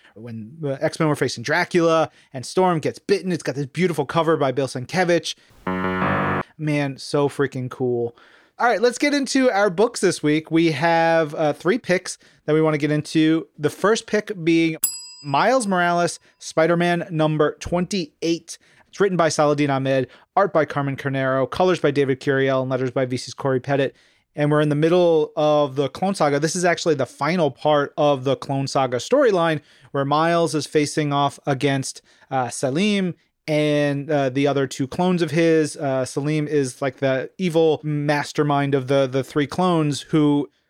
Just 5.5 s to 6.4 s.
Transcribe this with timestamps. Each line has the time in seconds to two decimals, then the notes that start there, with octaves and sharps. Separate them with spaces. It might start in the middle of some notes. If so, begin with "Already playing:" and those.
5.67 F#2
5.84 F#2
6.01 G1